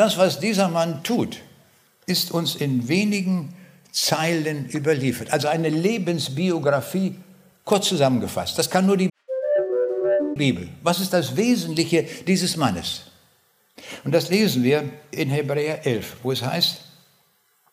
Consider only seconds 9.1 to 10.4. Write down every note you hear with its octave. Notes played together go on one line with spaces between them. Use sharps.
C5
D5
F#4
B4
F#4
D5
D4